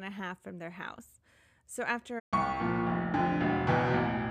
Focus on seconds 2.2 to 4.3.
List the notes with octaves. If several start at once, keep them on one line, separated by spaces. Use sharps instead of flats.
C2 C#6
A#2 F3
F1
F2 D3
E1
E2 B2
A1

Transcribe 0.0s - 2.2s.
a half from their house. So after